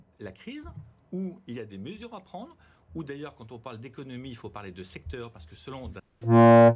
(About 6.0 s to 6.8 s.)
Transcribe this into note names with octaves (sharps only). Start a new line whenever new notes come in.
A#2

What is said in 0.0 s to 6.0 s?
la crise, où il y a des mesures à prendre, ou d'ailleurs quand on parle d'économie, il faut parler de secteur, parce que selon d'un